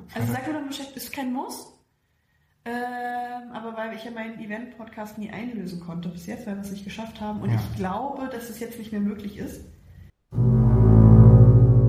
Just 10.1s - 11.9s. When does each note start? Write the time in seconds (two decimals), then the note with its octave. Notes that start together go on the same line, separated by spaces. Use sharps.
10.35 A1 B2